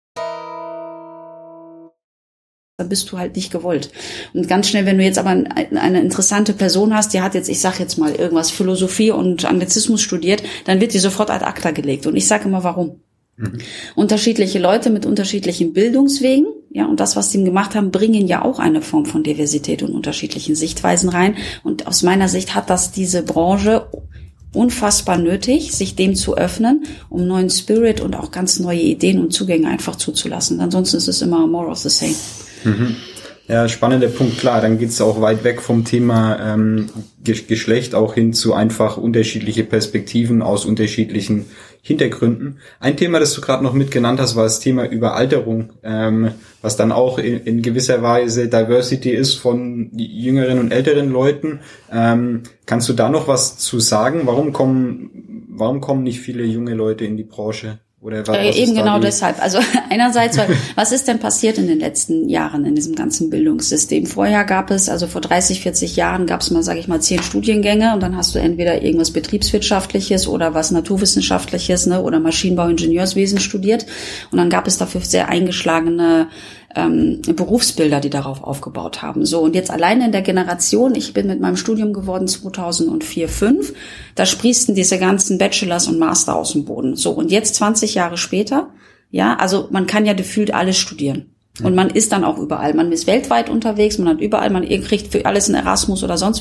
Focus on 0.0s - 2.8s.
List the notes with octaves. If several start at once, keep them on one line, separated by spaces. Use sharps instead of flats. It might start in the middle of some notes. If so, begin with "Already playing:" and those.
E3 E4 A#4 D#5